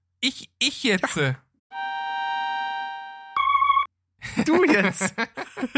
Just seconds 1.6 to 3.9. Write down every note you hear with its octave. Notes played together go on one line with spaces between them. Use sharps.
G5 A#5
C#6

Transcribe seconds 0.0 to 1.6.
ich, ich jetzt.